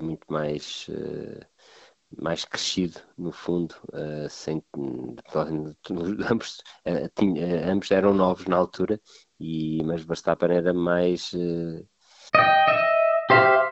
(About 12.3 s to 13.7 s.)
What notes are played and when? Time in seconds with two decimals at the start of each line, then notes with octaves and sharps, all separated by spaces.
12.35 D#5 G5
12.68 D#5 E5
13.30 G4 C5 E5 F5